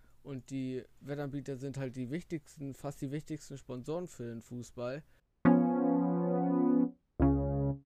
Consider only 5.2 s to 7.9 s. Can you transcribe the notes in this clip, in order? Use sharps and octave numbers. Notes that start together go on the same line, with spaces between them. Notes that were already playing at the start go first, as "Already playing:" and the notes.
F3 B3 C#4
C#2 C#3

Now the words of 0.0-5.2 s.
Und die Wettanbieter sind halt die wichtigsten, fast die wichtigsten Sponsoren für den Fußball.